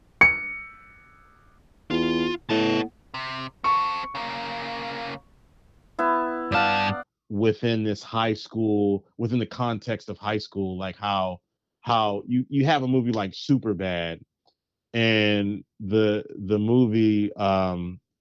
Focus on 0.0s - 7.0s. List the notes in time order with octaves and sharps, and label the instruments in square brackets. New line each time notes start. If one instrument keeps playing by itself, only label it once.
[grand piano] C#7
[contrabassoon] E2 [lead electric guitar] F4
[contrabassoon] A2 [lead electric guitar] B3 A5
[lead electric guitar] C3
[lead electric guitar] C4 A4 [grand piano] C#6
[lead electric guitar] C#3 A#3
[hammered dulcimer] B3 E4
[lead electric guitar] G2 A5 [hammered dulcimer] D5 F5 F#5